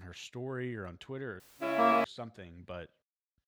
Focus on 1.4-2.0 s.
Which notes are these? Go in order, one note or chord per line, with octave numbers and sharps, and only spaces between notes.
C#3 G#3 C#4 E4
A#3